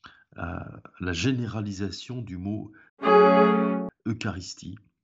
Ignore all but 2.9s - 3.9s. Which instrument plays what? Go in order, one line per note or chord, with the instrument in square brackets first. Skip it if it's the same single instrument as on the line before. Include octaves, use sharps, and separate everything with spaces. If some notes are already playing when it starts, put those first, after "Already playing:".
[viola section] F#3 A3 C#4 G#4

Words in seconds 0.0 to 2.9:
à la généralisation du mot